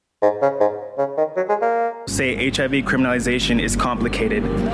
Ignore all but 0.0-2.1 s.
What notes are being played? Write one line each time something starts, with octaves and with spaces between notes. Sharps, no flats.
G#2
C#3
G#2
C#3
D#3
F#3
G#3
A#3